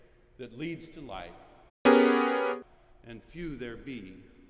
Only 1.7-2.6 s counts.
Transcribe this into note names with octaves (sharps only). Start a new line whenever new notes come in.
B3 C#4 G4 G#4 A#4